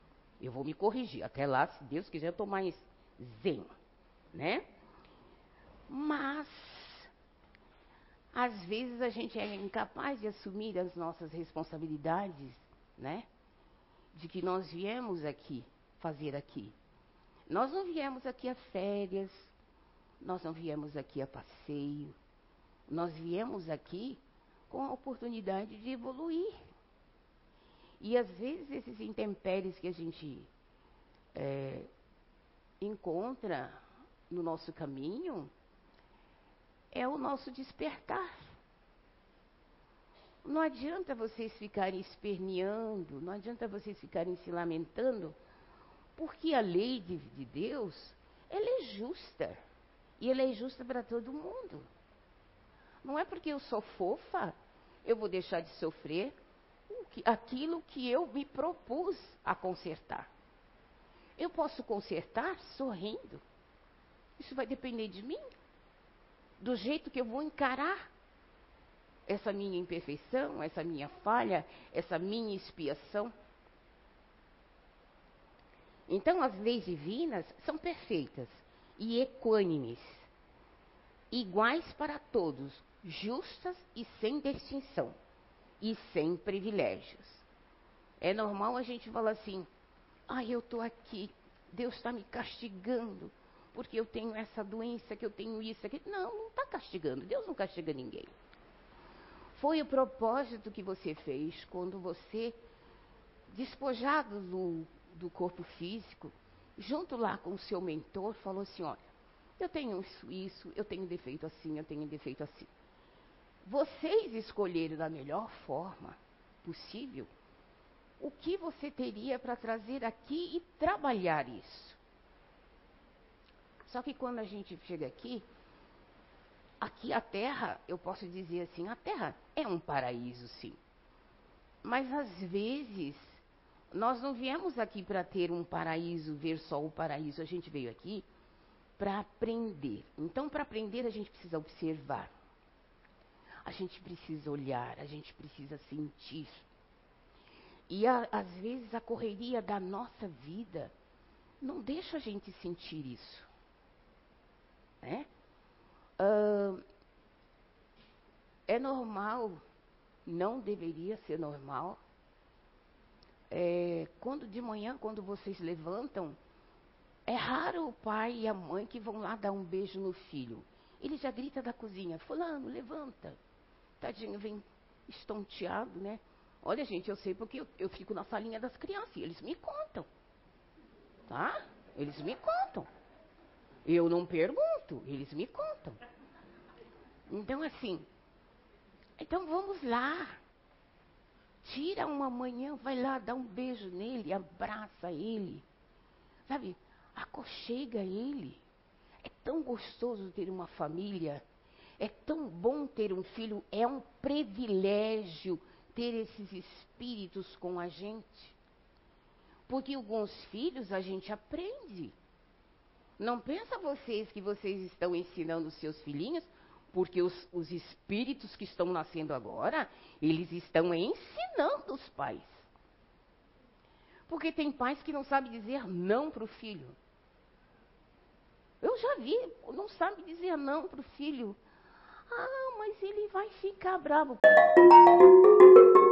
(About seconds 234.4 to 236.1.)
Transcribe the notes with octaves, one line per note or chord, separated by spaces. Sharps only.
D#5
F5
F4
A#5
F5
F#4
G#4
F#4
A#4
G4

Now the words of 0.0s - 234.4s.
Eu vou me corrigir. Até lá, se Deus quiser, eu estou mais zen, né? Mas, às vezes a gente é incapaz de assumir as nossas responsabilidades, né? De que nós viemos aqui fazer aqui. Nós não viemos aqui a férias, nós não viemos aqui a passeio, nós viemos aqui com a oportunidade de evoluir. E às vezes esses intempéries que a gente é, encontra no nosso caminho é o nosso despertar. Não adianta vocês ficarem esperneando, não adianta vocês ficarem se lamentando porque a lei de, de Deus, ela é justa. E ela é justa para todo mundo. Não é porque eu sou fofa, eu vou deixar de sofrer aquilo que eu me propus a consertar. Eu posso consertar sorrindo. Isso vai depender de mim. Do jeito que eu vou encarar essa minha imperfeição, essa minha falha, essa minha expiação. Então, as leis divinas são perfeitas e equânimes, iguais para todos, justas e sem distinção, e sem privilégios. É normal a gente falar assim: ai, ah, eu estou aqui, Deus está me castigando, porque eu tenho essa doença, que eu tenho isso, aqui. Não, não está castigando, Deus não castiga ninguém. Foi o propósito que você fez quando você, despojado do do corpo físico, junto lá com o seu mentor, falou assim: olha, eu tenho isso, isso, eu tenho defeito assim, eu tenho defeito assim. Vocês escolheram da melhor forma possível o que você teria para trazer aqui e trabalhar isso. Só que quando a gente chega aqui, aqui a Terra, eu posso dizer assim, a Terra é um paraíso, sim. Mas às vezes nós não viemos aqui para ter um paraíso, ver só o paraíso. A gente veio aqui para aprender. Então, para aprender, a gente precisa observar. A gente precisa olhar, a gente precisa sentir. E a, às vezes a correria da nossa vida não deixa a gente sentir isso. Né? Uh, é normal, não deveria ser normal, é, quando de manhã, quando vocês levantam, é raro o pai e a mãe que vão lá dar um beijo no filho. Ele já grita da cozinha, fulano, levanta. Tadinho, vem estonteado, né? Olha, gente, eu sei porque eu, eu fico na salinha das crianças e eles me contam. Tá? Eles me contam. Eu não pergunto, eles me contam. Então, assim, então vamos lá. Tira uma manhã, vai lá, dá um beijo nele, abraça ele. Sabe? Aconchega ele. É tão gostoso ter uma família. É tão bom ter um filho. É um privilégio ter esses espíritos com a gente. Porque alguns filhos a gente aprende. Não pensa vocês que vocês estão ensinando seus filhinhos porque os, os espíritos que estão nascendo agora, eles estão ensinando os pais. Porque tem pais que não sabem dizer não para o filho. Eu já vi, não sabe dizer não para o filho. Ah, mas ele vai ficar bravo.